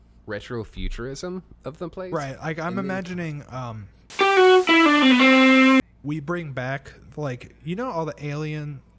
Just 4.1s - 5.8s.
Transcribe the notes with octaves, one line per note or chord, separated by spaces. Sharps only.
G4
F#4
E4
D4
C4
B3
C4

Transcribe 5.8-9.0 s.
we bring back like you know all the alien